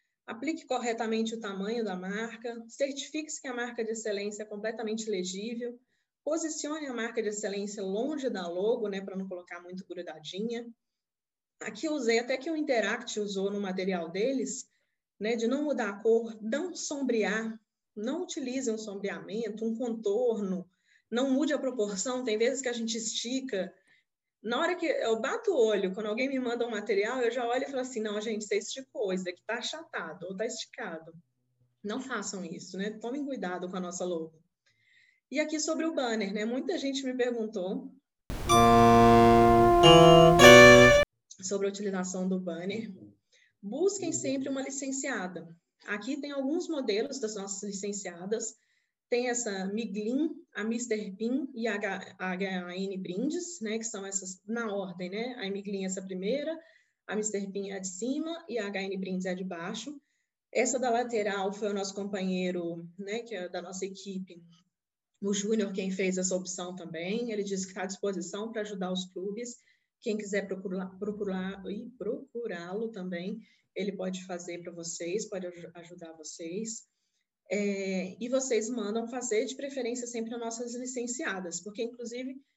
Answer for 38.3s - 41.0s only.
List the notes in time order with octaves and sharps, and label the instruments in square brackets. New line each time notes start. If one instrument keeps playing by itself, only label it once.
[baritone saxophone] A#2 [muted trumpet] F4 [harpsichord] D6
[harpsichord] E3
[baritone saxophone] B2 [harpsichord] C#5 F#5 [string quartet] D5